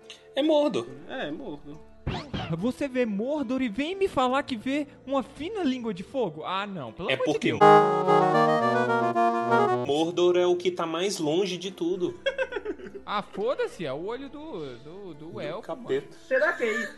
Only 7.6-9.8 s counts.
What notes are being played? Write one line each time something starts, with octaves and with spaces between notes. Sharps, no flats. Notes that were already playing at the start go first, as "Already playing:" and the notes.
Already playing: D#3 G#3 G#4
F#3
D#3 G#4
F#4
A#3 D5
D#5
B2 D5
B4
A#3 A#4
F4
A#3 F4
F4
B2
A#4
G#4
B2 F#4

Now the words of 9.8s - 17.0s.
Mordor é o que tá mais longe de tudo. Ah, foda-se, é o olho do, do, do Do elfo. Será que aí.